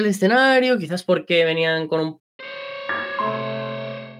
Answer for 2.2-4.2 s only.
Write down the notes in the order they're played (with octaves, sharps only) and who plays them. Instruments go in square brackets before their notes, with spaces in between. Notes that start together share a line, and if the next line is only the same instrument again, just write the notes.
[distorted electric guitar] C5 C#5
[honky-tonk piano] D6 G#6
[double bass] C3 A3 [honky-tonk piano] C6